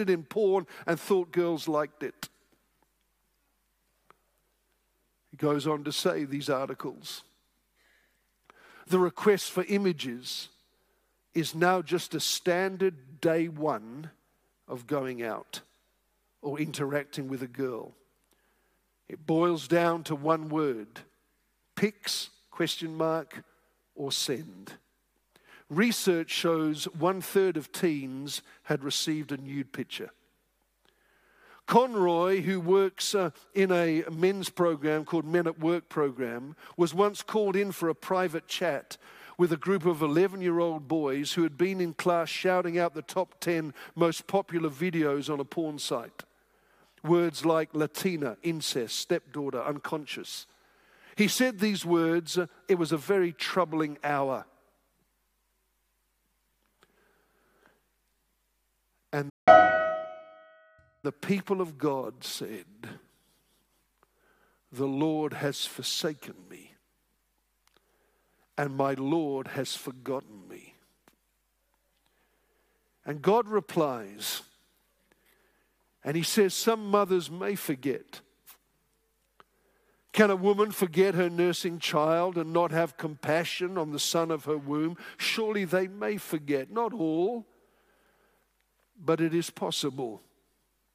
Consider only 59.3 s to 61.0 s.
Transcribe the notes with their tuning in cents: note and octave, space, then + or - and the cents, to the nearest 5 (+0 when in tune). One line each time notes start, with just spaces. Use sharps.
D#5 +45 F#5 +0